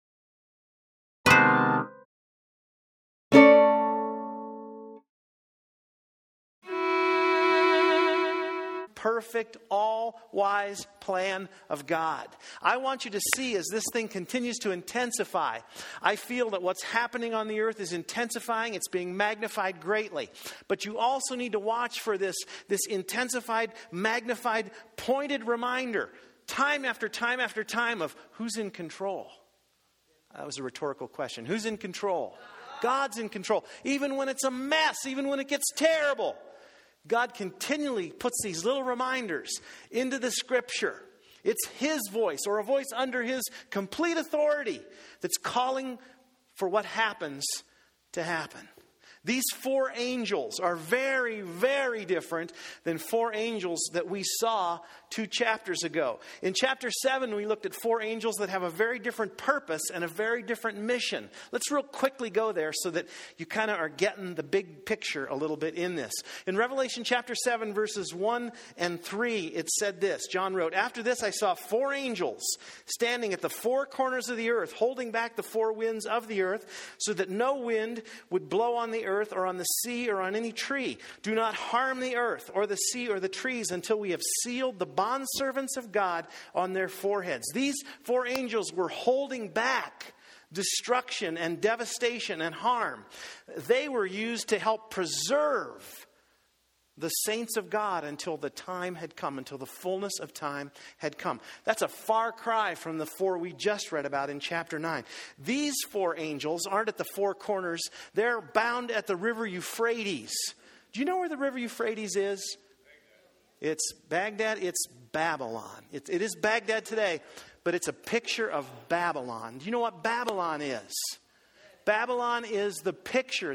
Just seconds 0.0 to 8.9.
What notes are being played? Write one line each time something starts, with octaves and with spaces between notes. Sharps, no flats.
C3 D#3 G#3 B3 B4 C5 A5
A3 C#4 A4 D5
E4 F#4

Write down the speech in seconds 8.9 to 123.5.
perfect, all wise plan of God. I want you to see as this thing continues to intensify, I feel that what's happening on the earth is intensifying, it's being magnified greatly. But you also need to watch for this, this intensified, magnified, pointed reminder, time after time after time, of who's in control. That was a rhetorical question. Who's in control? God's in control. Even when it's a mess, even when it gets terrible. God continually puts these little reminders into the scripture. It's His voice or a voice under His complete authority that's calling for what happens to happen. These four angels are very, very different than four angels that we saw two chapters ago. In chapter 7, we looked at four angels that have a very different purpose and a very different mission. Let's real quickly go there so that you kind of are getting the big picture a little bit in this. In Revelation chapter 7, verses 1 and 3, it said this John wrote, After this, I saw four angels standing at the four corners of the earth, holding back the four winds of the earth, so that no wind would blow on the earth or on the sea or on any tree. Do not harm the earth or the sea or the trees until we have sealed the bondservants of God on their foreheads. These four angels were holding back destruction and devastation and harm. They were used to help preserve the saints of God until the time had come, until the fullness of time had come. That's a far cry from the four we just read about in chapter 9. These four angels aren't at the four corners, they're bound at the river Euphrates. Do you know where the river Euphrates is? It's Baghdad, it's Babylon. It, it is Baghdad today, but it's a picture of Babylon. Do you know what Babylon is? Babylon is the picture,